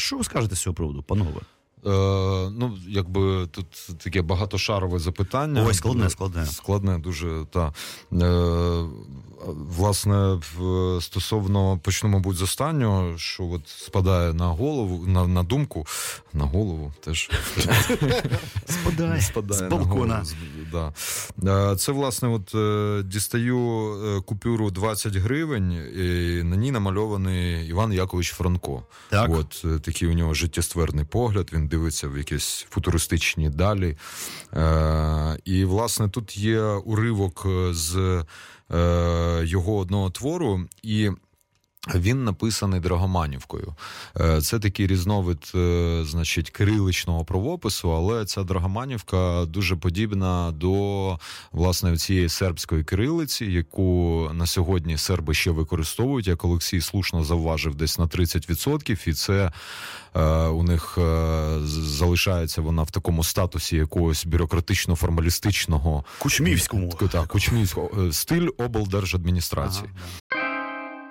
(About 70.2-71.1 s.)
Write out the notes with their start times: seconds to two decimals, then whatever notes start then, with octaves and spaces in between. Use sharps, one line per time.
70.32 C5
70.34 D#4
70.37 G5
70.40 E5
70.42 C#4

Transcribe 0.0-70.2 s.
Що ви скажете з цього приводу, панове? Е, Ну, якби тут таке багатошарове запитання. Ой, складне, складне. Складне, дуже та. Е, Власне, стосовно почну, мабуть, з останнього, що от спадає на голову, на на думку, на голову теж спадає, спадає з балкона. Да. Е, це, власне, от е, дістаю купюру 20 гривень, і на ній намальований Іван Якович Франко. Так. От такий у нього життєстверний погляд, він дивиться в якісь футуристичні далі. І, власне, тут є уривок з. Е, його одного твору і. Він написаний Драгоманівкою. Е, це такий різновид, е, значить, кириличного правопису, але ця Драгоманівка дуже подібна до власне цієї сербської кирилиці, яку на сьогодні серби ще використовують, як Олексій слушно завважив, десь на 30%. І це Е, у них залишається вона в такому статусі якогось бюрократично-формалістичного кучмівському так, кучмівського стиль облдержадміністрації.